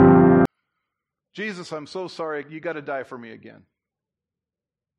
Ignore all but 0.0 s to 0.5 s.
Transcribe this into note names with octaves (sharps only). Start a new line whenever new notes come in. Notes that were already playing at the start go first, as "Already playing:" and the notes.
Already playing: G1 G2 F3 C4 G4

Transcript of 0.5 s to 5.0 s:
Jesus, I'm so sorry. You got to die for me again.